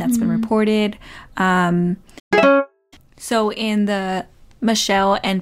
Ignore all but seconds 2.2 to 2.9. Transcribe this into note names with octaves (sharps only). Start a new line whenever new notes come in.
G#4
E5
C#4